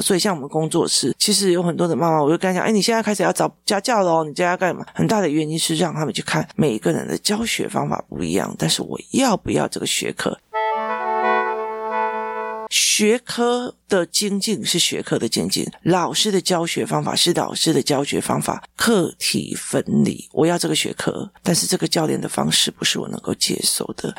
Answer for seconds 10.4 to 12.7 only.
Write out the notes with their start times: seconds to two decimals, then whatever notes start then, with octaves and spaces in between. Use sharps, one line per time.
10.54 A4 E5
10.71 D5
10.76 A3
10.89 B4
10.99 F#4
11.06 A4
11.22 A3 B4
11.45 A4
11.57 A4
11.68 A3
11.90 A4 B4
12.13 A3
12.35 A3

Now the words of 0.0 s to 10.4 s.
所以，像我们工作室，其实有很多的妈妈，我就跟他讲：“哎，你现在开始要找家教了哦，你家要干嘛？”很大的原因是让他们去看每一个人的教学方法不一样，但是我要不要这个学科？